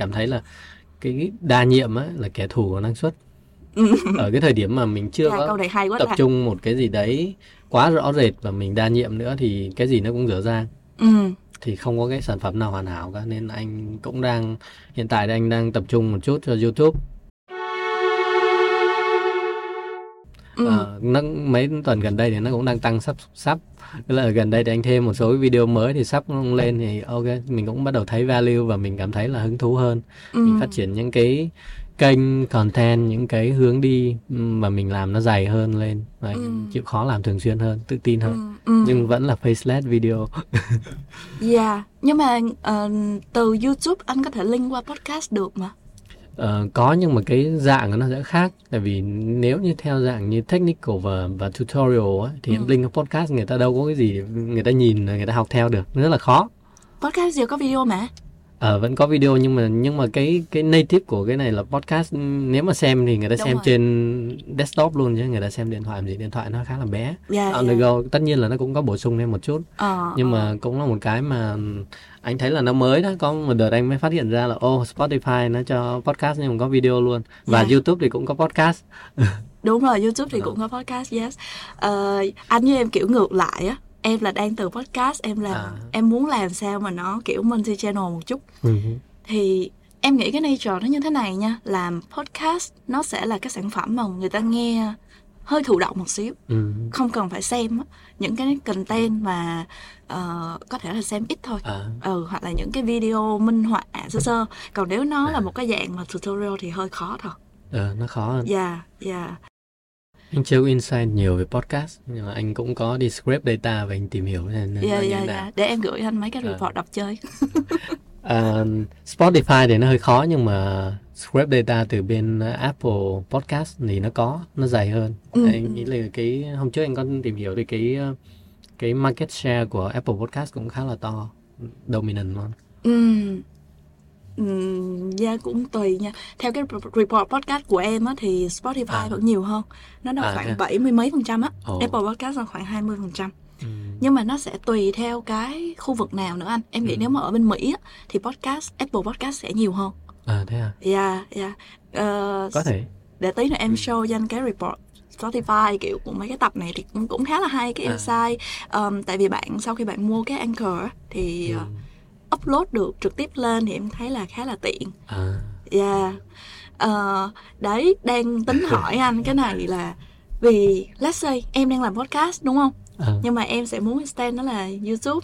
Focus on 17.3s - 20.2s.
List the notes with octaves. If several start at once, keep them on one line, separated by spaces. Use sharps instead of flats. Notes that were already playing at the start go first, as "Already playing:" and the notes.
F#4 A4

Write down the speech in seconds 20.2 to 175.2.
ừ. à, nó mấy tuần gần đây thì nó cũng đang tăng sắp sắp là gần đây thì anh thêm một số video mới thì sắp lên thì ok mình cũng bắt đầu thấy value và mình cảm thấy là hứng thú hơn ừ. mình phát triển những cái kênh content những cái hướng đi mà mình làm nó dày hơn lên và ừ. chịu khó làm thường xuyên hơn tự tin hơn ừ. Ừ. nhưng vẫn là faceless video yeah nhưng mà uh, từ youtube anh có thể link qua podcast được mà Uh, có nhưng mà cái dạng nó sẽ khác tại vì nếu như theo dạng như technical và và tutorial ấy, thì ừ. link podcast người ta đâu có cái gì người ta nhìn người ta học theo được rất là khó podcast gì có video mà Ờ vẫn có video nhưng mà nhưng mà cái cái native của cái này là podcast nếu mà xem thì người ta Đúng xem rồi. trên desktop luôn chứ người ta xem điện thoại làm gì điện thoại nó khá là bé. yeah, On the yeah. go tất nhiên là nó cũng có bổ sung thêm một chút Ờ, nhưng ờ. mà cũng là một cái mà anh thấy là nó mới đó có một đợt anh mới phát hiện ra là ô Spotify nó cho podcast nhưng mà có video luôn và Yeah. YouTube thì cũng có podcast đúng rồi youtube thì Ờ. cũng có podcast yes Ờ, anh với em kiểu ngược lại á em là đang từ podcast em làm À. em muốn làm sao mà nó kiểu multi channel một chút Ừ. thì em nghĩ cái nature nó như thế này nha làm podcast nó sẽ là cái sản phẩm mà người ta nghe hơi thụ động một xíu Ừ. không cần phải xem những cái content mà ờ, có thể là xem ít thôi À, ừ hoặc là những cái video minh họa sơ sơ còn nếu nó À. là một cái dạng mà tutorial thì hơi khó thôi ờ, nó khó hơn dạ dạ anh chưa insight nhiều về podcast nhưng mà anh cũng có đi scrape data và anh tìm hiểu nên thế dạ nào. để em gửi anh mấy cái À. report đọc chơi À, Spotify thì nó hơi khó nhưng mà scrape data từ bên uh, Apple Podcast thì nó có nó dày hơn Ừ, anh nghĩ là cái hôm trước anh có tìm hiểu thì cái uh, cái market share của Apple Podcast cũng khá là to dominant luôn Ừm. Dạ cũng tùy nha theo cái report podcast của em á thì Spotify À. vẫn nhiều hơn nó đâu À, khoảng à? bảy mươi mấy phần trăm á Ồ. Apple podcast là khoảng 20 phần trăm ừ. nhưng mà nó sẽ tùy theo cái khu vực nào nữa anh em nghĩ Ừ. nếu mà ở bên Mỹ á, thì podcast Apple podcast sẽ nhiều hơn à thế à dạ dạ Ờ, có thể để tí nữa em Ừ. show cho anh cái report Spotify kiểu của mấy cái tập này thì cũng, cũng khá là hay cái À. insight um, tại vì bạn sau khi bạn mua cái Anchor á, thì ừ. uh, upload được trực tiếp lên thì em thấy là khá là tiện. À. Dạ. Ờ, đấy đang tính hỏi anh cái này là vì let's say em đang làm podcast đúng không? À, nhưng mà em sẽ muốn extend đó là YouTube